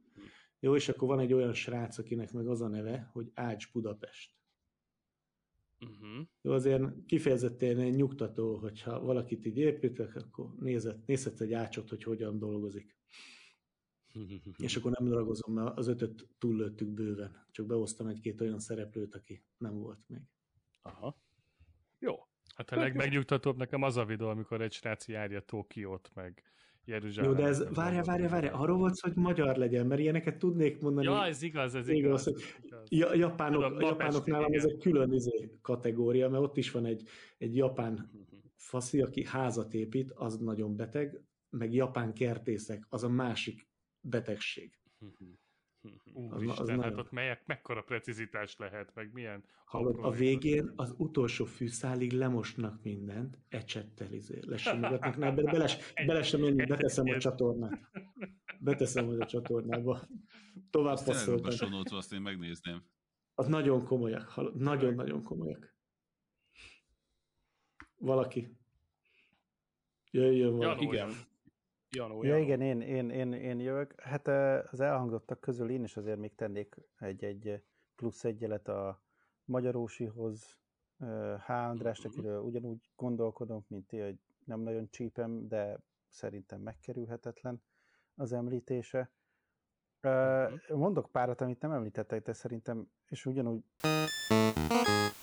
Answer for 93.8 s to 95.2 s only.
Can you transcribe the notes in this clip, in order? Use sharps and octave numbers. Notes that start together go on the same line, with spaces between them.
D#3 D#6
A6
A2 A3
D#2
A#3 B3
G#2 G#4 G#6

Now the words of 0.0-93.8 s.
Jó, és akkor van egy olyan srác, akinek meg az a neve, hogy Ács Budapest. Uh-huh. Jó, azért kifejezetten egy nyugtató, hogyha valakit így építek, akkor nézett, nézhet egy ácsot, hogy hogyan dolgozik. És akkor nem ragozom, mert az ötöt túllőttük bőven. Csak behoztam egy-két olyan szereplőt, aki nem volt még. Aha. Jó. Hát a legmegnyugtatóbb nekem az a videó, amikor egy srác járja Tokiót, meg Jeruzsálem. Jó, de ez, várja, várja, várja, arról volt hogy magyar legyen, mert ilyeneket tudnék mondani. Ja, ez igaz, ez igaz. igaz. igaz. Ja, japánok, Tudom, japánok nálam ez egy külön izé, kategória, mert ott is van egy, egy japán faszi, aki házat épít, az nagyon beteg, meg japán kertészek, az a másik betegség. Úristen, az, az hát ott melyek, mekkora precizitás lehet, meg milyen... Hallod, a végén az utolsó fűszálig lemosnak mindent, ecsettel izé, lesimogatnak, ne, bele, bele sem menni, beteszem a csatornát. Beteszem a csatornába. Tovább passzoltam. azt én megnézném. Az nagyon komolyak, nagyon-nagyon komolyak. Valaki. Jöjjön valaki. igen. Janó, ja, igen, én, én, én, én jövök. Hát az elhangzottak közül én is azért még tennék egy-egy plusz egyelet a Magyarósihoz, H. András, uh-huh. akiről ugyanúgy gondolkodom, mint ti, hogy nem nagyon csípem, de szerintem megkerülhetetlen az említése. Uh-huh. Mondok párat, amit nem említettek, de szerintem, és ugyanúgy